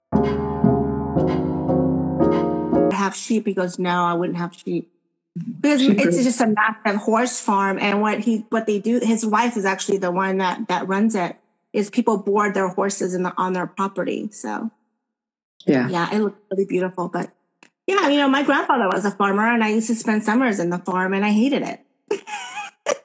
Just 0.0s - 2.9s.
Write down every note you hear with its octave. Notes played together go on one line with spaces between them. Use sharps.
D#2 C#3 G#3
D#2 C#3 G#3
F2 D#3 F#3 C4 F#4
F2 D#3 F#3 C4 F#4
F3 A#3 D#4 G#4 C#5
F3 A#3 D#4 G#4 C#5